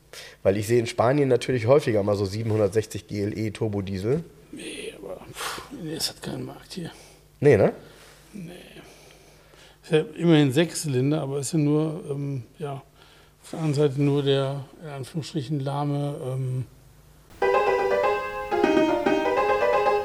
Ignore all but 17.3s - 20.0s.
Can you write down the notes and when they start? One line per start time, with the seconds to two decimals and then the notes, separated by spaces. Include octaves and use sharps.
17.42 G4 B4
17.54 G#4 C5
17.66 G4 B4
17.79 G4 B4
17.91 B4 D5
18.03 G#4 C5
18.51 F4 G#4
18.63 D#4 G4
18.77 D#4
18.88 D4 F4
19.06 D#4 G4
19.25 G4 B4
19.37 G#4 C5
19.49 G#4 C5
19.61 B4 D5
19.73 G#4 C5
19.86 G#4 C5